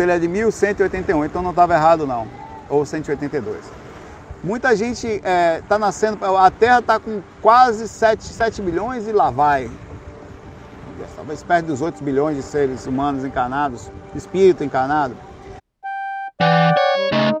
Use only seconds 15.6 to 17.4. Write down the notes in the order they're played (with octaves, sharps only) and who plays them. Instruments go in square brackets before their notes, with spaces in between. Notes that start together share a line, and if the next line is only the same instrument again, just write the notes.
[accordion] G5
[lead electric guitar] E3 [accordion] D5 F#5 G5
[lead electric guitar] C#5
[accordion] G3
[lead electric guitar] C#3 A3 [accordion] D#4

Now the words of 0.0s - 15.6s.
Ele é de 1181, então não estava errado, não. Ou 182. Muita gente está é, tá nascendo. A Terra está com quase 7, 7 bilhões e lá vai. Talvez perto dos 8 bilhões de seres humanos encarnados, espírito encarnado.